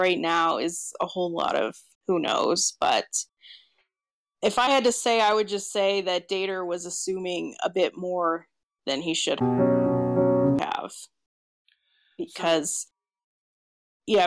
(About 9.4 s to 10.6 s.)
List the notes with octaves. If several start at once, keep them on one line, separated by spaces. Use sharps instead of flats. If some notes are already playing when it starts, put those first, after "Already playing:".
Already playing: B2 G4
F#3 C#4
B2
F#3 C#4
C#3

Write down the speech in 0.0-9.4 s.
right now is a whole lot of who knows but if i had to say i would just say that dater was assuming a bit more than he should